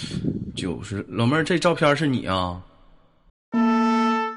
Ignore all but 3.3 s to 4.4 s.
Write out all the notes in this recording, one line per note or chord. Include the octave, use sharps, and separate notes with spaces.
A#3 A4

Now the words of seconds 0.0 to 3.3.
九十老妹儿，这照片是你啊？